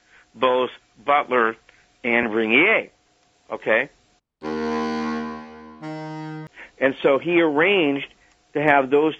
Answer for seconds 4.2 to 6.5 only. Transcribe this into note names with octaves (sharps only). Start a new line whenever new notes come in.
D#2
D#3